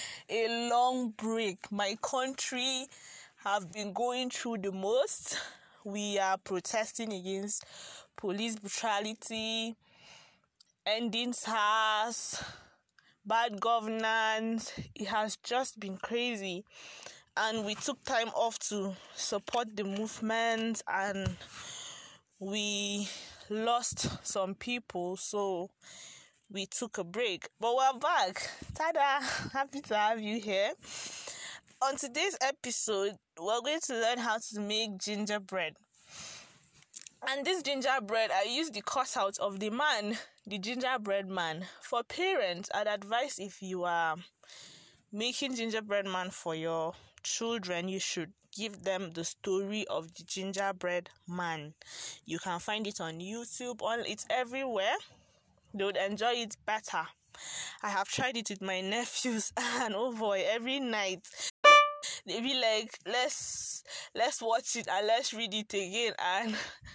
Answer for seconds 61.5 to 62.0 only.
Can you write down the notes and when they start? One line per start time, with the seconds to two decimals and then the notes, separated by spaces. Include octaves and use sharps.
61.65 D5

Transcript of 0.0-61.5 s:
a long break. My country have been going through the most. We are protesting against police brutality, ending SARS, bad governance. It has just been crazy. And we took time off to support the movement and we lost some people, so we took a break. But we're back. Tada! Happy to have you here. On today's episode, we're going to learn how to make gingerbread. And this gingerbread, I use the cutout of the man, the gingerbread man. For parents, I'd advise if you are making gingerbread man for your children, you should give them the story of the gingerbread man. You can find it on YouTube, on it's everywhere. They would enjoy it better. I have tried it with my nephews and oh boy, every night